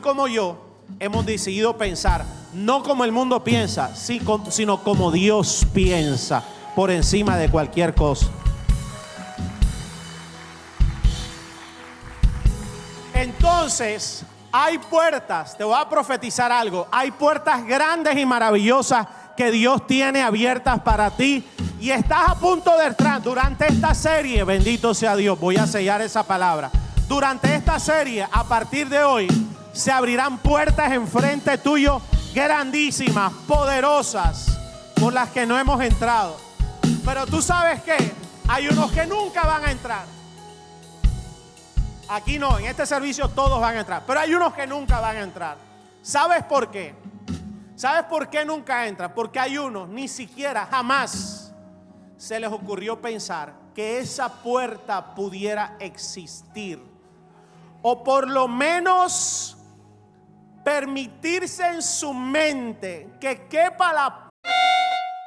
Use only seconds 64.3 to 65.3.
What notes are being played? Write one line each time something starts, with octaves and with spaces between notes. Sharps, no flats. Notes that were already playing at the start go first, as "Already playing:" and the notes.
F5 F#5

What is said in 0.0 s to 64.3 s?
como yo, hemos decidido pensar no como el mundo piensa, sino como Dios piensa por encima de cualquier cosa. Entonces, hay puertas, te voy a profetizar algo, hay puertas grandes y maravillosas que Dios tiene abiertas para ti y estás a punto de entrar durante esta serie, bendito sea Dios, voy a sellar esa palabra. Durante esta serie, a partir de hoy, se abrirán puertas enfrente tuyo grandísimas, poderosas, por las que no hemos entrado. Pero tú sabes que hay unos que nunca van a entrar. Aquí no, en este servicio todos van a entrar, pero hay unos que nunca van a entrar. ¿Sabes por qué? ¿Sabes por qué nunca entran? Porque hay unos, ni siquiera, jamás se les ocurrió pensar que esa puerta pudiera existir. O por lo menos permitirse en su mente que quepa la